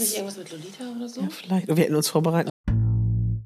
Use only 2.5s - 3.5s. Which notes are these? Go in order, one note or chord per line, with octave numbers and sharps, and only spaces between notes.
A1 F3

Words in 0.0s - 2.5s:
nicht irgendwas mit Lolita oder so? Ja, vielleicht. Wir hätten uns vorbereiten